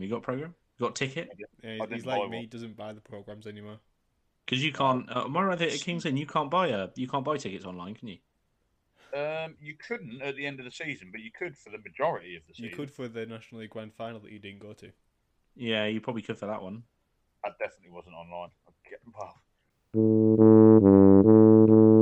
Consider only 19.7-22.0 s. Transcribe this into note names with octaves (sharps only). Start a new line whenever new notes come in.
A2
A2
G2
A2
A2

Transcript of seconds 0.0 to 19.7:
You got program? You got ticket? Yeah, he's like me, one. doesn't buy the programs anymore. Because you can't. Uh, am I right that at Kings Lynn you can't buy a you can't buy tickets online, can you? Um, you couldn't at the end of the season, but you could for the majority of the season. You could for the National League Grand Final that you didn't go to. Yeah, you probably could for that one. That definitely wasn't online. Well,